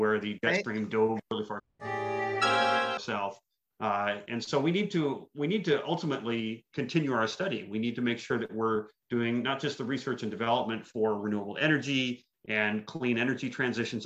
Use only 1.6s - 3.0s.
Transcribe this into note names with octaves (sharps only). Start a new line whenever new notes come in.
A2 G4 G#4 D5
A#3 C#4 C5 G5 E6 F6 G#6